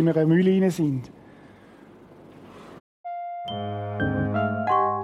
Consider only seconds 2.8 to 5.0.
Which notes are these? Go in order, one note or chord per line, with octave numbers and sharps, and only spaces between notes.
F5
G#2 G7
D#2 D3 C4 G6
A3 E5 F5 F6
G4 D#5 F#5 G#5 C6 C#6